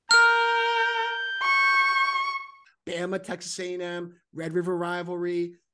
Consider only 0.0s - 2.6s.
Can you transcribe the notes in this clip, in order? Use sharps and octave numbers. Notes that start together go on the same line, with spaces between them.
A#4 F6 G6
C#6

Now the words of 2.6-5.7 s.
Bama, Texas A&M, Red River rivalry.